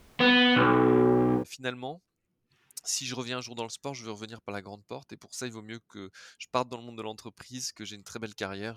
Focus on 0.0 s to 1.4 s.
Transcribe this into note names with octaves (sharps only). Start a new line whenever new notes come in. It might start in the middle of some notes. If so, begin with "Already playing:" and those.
B3
B1